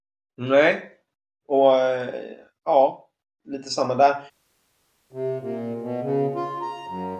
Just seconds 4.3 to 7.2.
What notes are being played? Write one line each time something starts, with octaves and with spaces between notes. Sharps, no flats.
C3
A#2
B2
C#3
F4
A#5
F#2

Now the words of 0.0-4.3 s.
Nej. Och eh, ja, lite samma där.